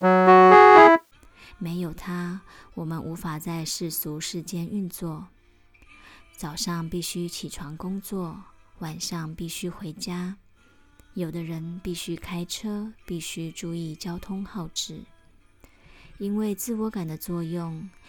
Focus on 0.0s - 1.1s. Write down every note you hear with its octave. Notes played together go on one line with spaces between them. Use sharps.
F#3
F#4
G#4
E4